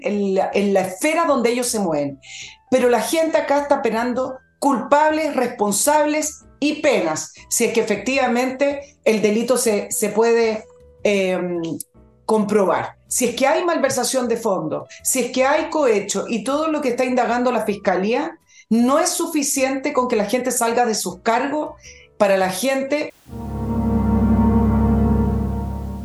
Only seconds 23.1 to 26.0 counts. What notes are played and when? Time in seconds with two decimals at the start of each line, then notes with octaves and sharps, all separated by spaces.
23.29 C#2 G#2 G3 A3 A#3